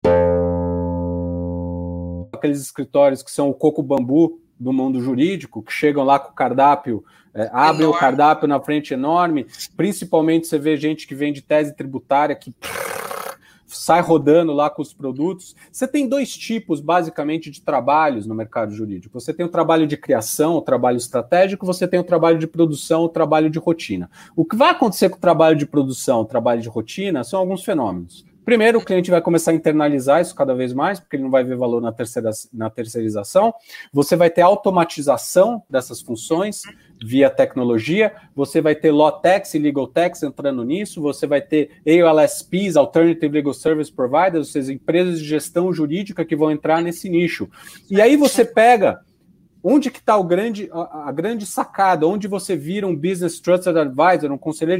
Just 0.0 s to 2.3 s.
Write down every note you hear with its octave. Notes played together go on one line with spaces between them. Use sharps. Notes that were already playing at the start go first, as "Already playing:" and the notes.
F2 A4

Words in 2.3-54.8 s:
aqueles escritórios que são o coco bambu do mundo jurídico, que chegam lá com o cardápio é, abre o cardápio na frente enorme, principalmente você vê gente que vende tese tributária que sai rodando lá com os produtos. Você tem dois tipos, basicamente, de trabalhos no mercado jurídico. Você tem o trabalho de criação, o trabalho estratégico, você tem o trabalho de produção, o trabalho de rotina. O que vai acontecer com o trabalho de produção, o trabalho de rotina, são alguns fenômenos. Primeiro, o cliente vai começar a internalizar isso cada vez mais, porque ele não vai ver valor na, terceira, na terceirização. Você vai ter automatização dessas funções via tecnologia. Você vai ter Law Tax e Legal Tax entrando nisso. Você vai ter ALSPs, Alternative Legal Service Providers, ou seja, empresas de gestão jurídica que vão entrar nesse nicho. E aí você pega Onde que está o grande, a, a, grande sacada? Onde você vira um business trusted advisor, um conselheiro